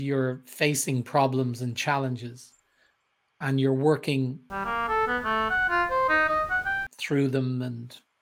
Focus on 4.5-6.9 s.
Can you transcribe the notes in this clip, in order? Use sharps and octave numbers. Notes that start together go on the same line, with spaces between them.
G3
A#3
A4
B3
A3
F#5
F4
C5
D#4
D#5
F#5
G5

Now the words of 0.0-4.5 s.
you're facing problems and challenges and you're working